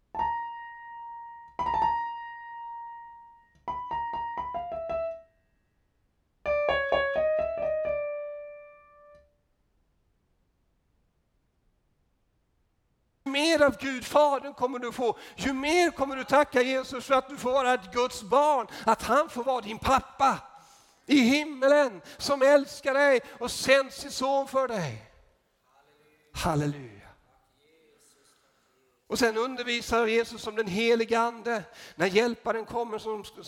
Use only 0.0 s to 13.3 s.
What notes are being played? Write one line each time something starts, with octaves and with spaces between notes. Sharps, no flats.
A5
A#5
B5
A#5
A5
A#5
B5
A#5
A#5
B5
F5
E5
E5
D5
C#5
C#5
D#5
E5
D5
D#5
D5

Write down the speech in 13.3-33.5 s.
mer av Gud Fadern kommer du få. Ju mer kommer du tacka Jesus för att du får vara ett Guds barn, att han får vara din pappa i himmelen som älskar dig och sänt sin son för dig. Halleluja. Och sen undervisar Jesus om den helige Ande. När hjälparen kommer, som,